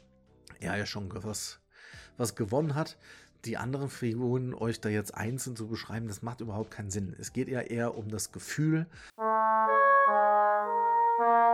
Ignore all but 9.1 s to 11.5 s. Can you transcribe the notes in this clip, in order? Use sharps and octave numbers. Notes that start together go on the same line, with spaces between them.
A3
C#5
G#3
A#4
A#3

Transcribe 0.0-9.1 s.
er ja schon was, was gewonnen hat. Die anderen Figuren euch da jetzt einzeln zu beschreiben, das macht überhaupt keinen Sinn. Es geht ja eher um das Gefühl